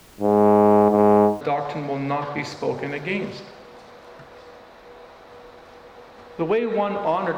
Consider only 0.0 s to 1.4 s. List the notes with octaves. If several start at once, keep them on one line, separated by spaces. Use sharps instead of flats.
G#2
G#2